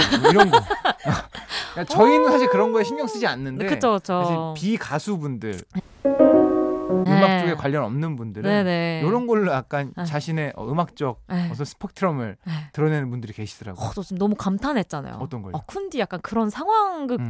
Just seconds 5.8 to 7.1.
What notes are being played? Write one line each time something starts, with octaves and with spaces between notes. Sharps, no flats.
C#4
C4 D#4
D#4 F#4
F#3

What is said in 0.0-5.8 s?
뭐 이런 거. 그러니까 저희는 사실 그런 거에 신경 쓰지 않는데 그쵸, 그쵸. 사실 비가수분들 네.